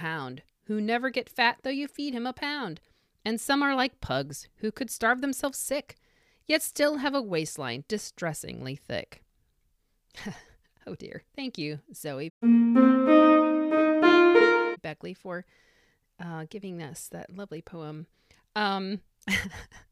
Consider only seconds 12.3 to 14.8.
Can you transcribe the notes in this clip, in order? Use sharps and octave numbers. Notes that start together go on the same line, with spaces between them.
A#3
C4
D#4
D#4
F4
A#4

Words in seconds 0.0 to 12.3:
hound, who never get fat though you feed him a pound. And some are like pugs, who could starve themselves sick, yet still have a waistline distressingly thick. oh dear. Thank you, Zoe